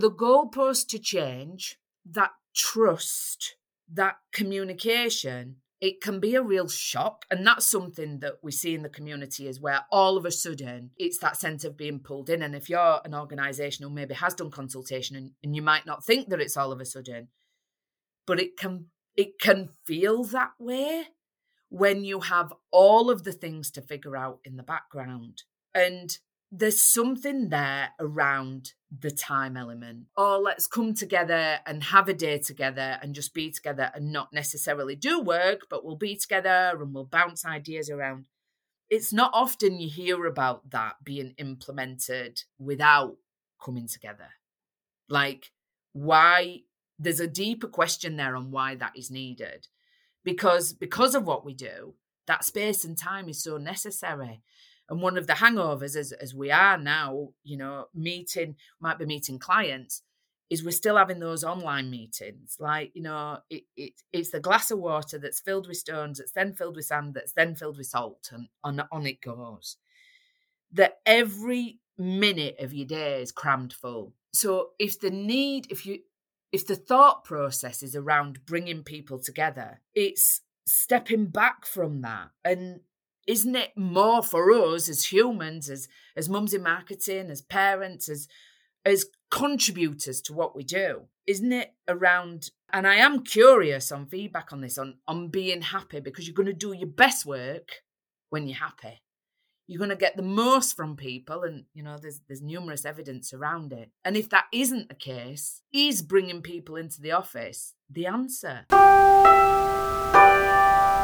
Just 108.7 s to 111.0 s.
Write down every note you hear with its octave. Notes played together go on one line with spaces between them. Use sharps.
G4
E5
G4 B4 D5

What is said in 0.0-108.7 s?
the goalpost to change, that trust, that communication it can be a real shock. And that's something that we see in the community is where all of a sudden it's that sense of being pulled in. And if you're an organization who maybe has done consultation and, and you might not think that it's all of a sudden, but it can it can feel that way when you have all of the things to figure out in the background. And there's something there around the time element. Or let's come together and have a day together and just be together and not necessarily do work, but we'll be together and we'll bounce ideas around. It's not often you hear about that being implemented without coming together. Like, why? There's a deeper question there on why that is needed. Because because of what we do, that space and time is so necessary and one of the hangovers as, as we are now you know meeting might be meeting clients is we're still having those online meetings. Like you know it, it, it's the glass of water that's filled with stones that's then filled with sand that's then filled with salt and on, on it goes that every minute of your day is crammed full. So if the need if you if the thought process is around bringing people together it's stepping back from that and isn't it more for us as humans, as as mums in marketing, as parents, as as contributors to what we do? Isn't it around? And I am curious on feedback on this, on on being happy, because you're going to do your best work when you're happy. You're going to get the most from people, and you know there's there's numerous evidence around it. And if that isn't the case, is bringing people into the office the answer?